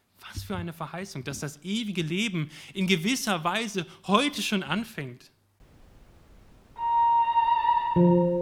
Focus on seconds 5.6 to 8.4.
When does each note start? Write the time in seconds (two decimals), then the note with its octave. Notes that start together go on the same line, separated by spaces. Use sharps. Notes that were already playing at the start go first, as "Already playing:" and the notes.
6.78 A#5
7.96 F3